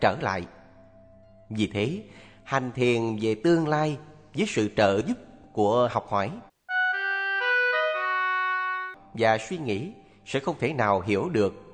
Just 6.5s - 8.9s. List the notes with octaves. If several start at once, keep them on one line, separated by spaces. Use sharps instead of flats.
F#5
G4
B4
D#5
F#4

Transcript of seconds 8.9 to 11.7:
và suy nghĩ sẽ không thể nào hiểu được